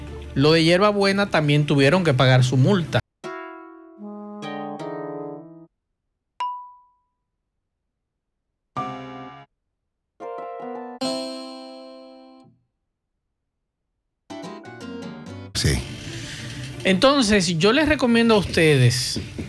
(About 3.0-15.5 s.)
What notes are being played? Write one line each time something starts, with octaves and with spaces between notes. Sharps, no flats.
E4 F#4 F5
G#3
D3 C#5 D#5 G5
D3 E3 D#4 G#4
B5
C#2 C3 F#5 D6
A#4 C5 D5 F5
E5 A#5
B3 A#5
A5
C4 E4
D4 E4 F#4 E5 G5
G#3 A#3 C#4 E4 F#4 G4
A#2 F#4 F#5
F#2 A#3 C4 A#4
D#2 D3 F#3 G#3 A#3
G2 B3 C#4 F#4